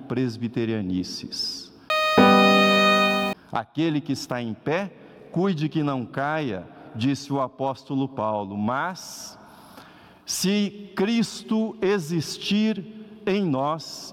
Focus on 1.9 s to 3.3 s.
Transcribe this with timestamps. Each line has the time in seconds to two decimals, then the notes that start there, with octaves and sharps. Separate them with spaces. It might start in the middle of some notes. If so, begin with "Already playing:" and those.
Already playing: D#5
2.17 G3 B3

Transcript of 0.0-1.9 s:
presbiterianices.